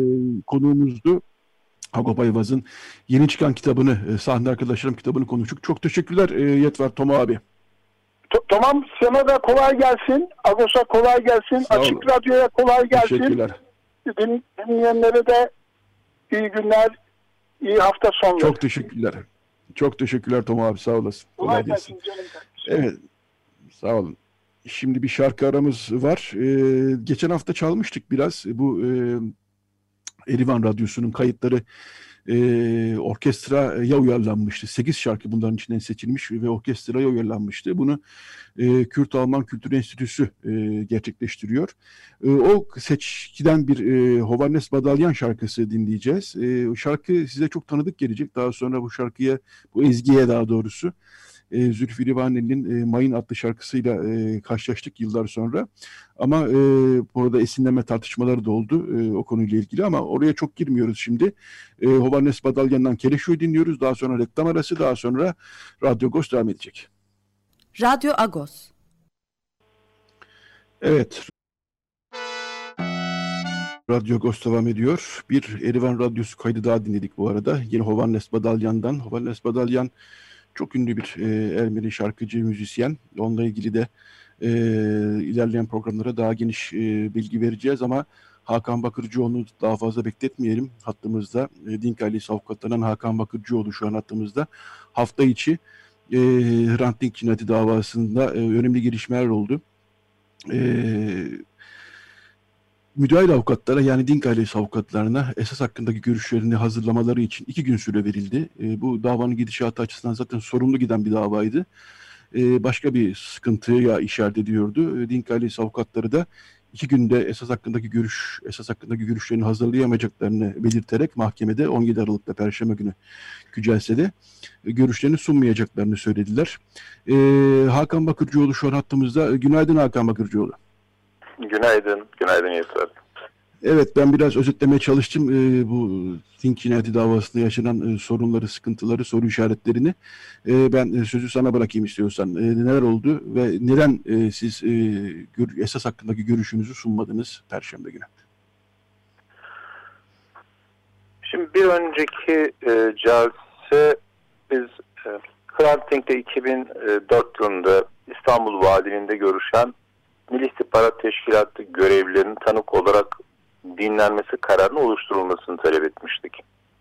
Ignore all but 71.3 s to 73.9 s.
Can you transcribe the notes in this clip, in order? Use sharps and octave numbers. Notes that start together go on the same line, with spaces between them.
A#3 A4 B4
F2 E5 F#5
D4 F#5